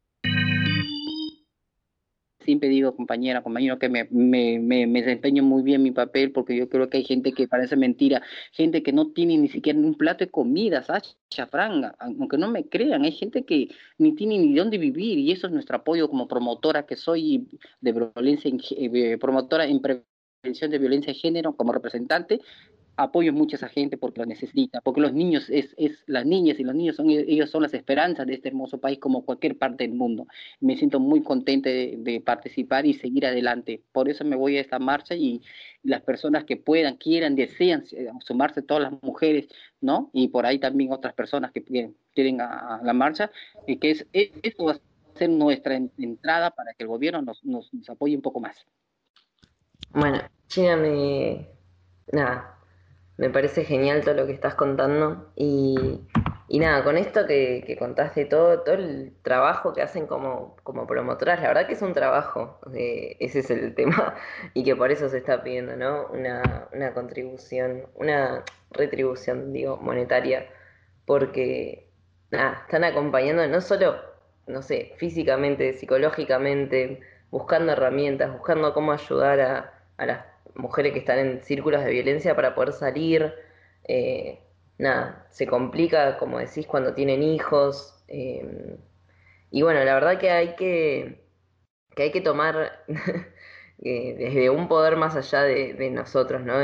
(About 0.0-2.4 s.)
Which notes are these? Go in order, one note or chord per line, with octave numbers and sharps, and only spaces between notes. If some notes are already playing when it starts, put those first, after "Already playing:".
G#2 D#3 F#3 B3
D4
D#4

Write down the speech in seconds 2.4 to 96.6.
Siempre digo, compañera, compañero, que me, me, me, me desempeño muy bien mi papel porque yo creo que hay gente que parece mentira, gente que no tiene ni siquiera un plato de comida, ¿sabes? Chafranga, aunque no me crean, hay gente que ni tiene ni dónde vivir y eso es nuestro apoyo como promotora que soy de violencia, eh, promotora en prevención de violencia de género como representante apoyo mucho a esa gente porque lo necesita, porque los niños es, es las niñas y los niños son ellos son las esperanzas de este hermoso país como cualquier parte del mundo. Me siento muy contenta de, participar y seguir adelante. Por eso me voy a esta marcha y las personas que puedan, quieran, desean eh, sumarse todas las mujeres, ¿no? Y por ahí también otras personas que quieren, quieren a, la marcha, y que es, es- esto va a ser nuestra en- entrada para que el gobierno nos, nos, nos apoye un poco más. Bueno, China, me. Nada, me parece genial todo lo que estás contando. Y, y nada, con esto que, que contaste, todo, todo el trabajo que hacen como, como promotoras, la verdad que es un trabajo, eh, ese es el tema, y que por eso se está pidiendo, ¿no? Una, una contribución, una retribución, digo, monetaria, porque nada, están acompañando no solo, no sé, físicamente, psicológicamente, buscando herramientas, buscando cómo ayudar a, a las mujeres que están en círculos de violencia para poder salir. eh, nada, se complica, como decís, cuando tienen hijos. eh, y bueno, la verdad que hay que, que hay que tomar eh, desde un poder más allá de, nosotros, ¿no?